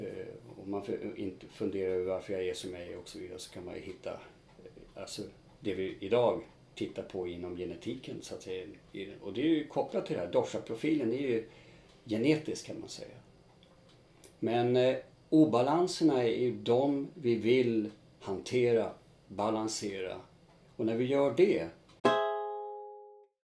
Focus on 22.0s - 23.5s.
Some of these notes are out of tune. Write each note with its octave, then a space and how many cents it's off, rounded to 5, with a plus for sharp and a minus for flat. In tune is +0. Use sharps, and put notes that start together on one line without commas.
G#4 +0 C5 -5 E5 +0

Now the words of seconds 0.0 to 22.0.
Eh, om man inte funderar över varför jag är som jag är och så vidare så kan man ju hitta eh, alltså, det vi idag tittar på inom genetiken. Så att säga. Och det är ju kopplat till det här. Dosha-profilen är ju genetisk kan man säga. Men eh, obalanserna är ju de vi vill hantera, balansera. Och när vi gör det,